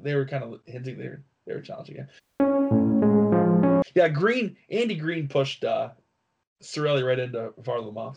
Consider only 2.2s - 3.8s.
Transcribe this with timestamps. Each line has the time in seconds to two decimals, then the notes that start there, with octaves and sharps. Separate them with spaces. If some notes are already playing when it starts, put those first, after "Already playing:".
2.40 C#4
2.71 A2
3.02 G#3
3.32 F3
3.63 C#4